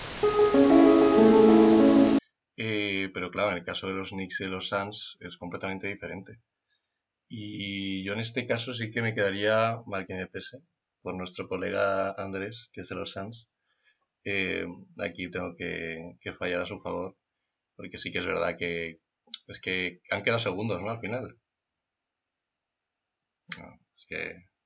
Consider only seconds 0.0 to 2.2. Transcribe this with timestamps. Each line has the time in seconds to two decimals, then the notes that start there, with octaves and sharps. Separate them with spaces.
0.23 G#4
0.39 G#4
0.54 C#4
0.70 E4
0.86 G#4
1.01 G#4
1.17 A3
1.33 A3
1.48 E4
1.64 E4
1.80 C#4
1.96 C#4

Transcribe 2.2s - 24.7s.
eh, pero claro, en el caso de los Knicks y de los Suns es completamente diferente. Y yo en este caso sí que me quedaría mal que me pese por nuestro colega Andrés, que es de los Suns. Eh, aquí tengo que, que, fallar a su favor, porque sí que es verdad que es que han quedado segundos, ¿no? Al final. es que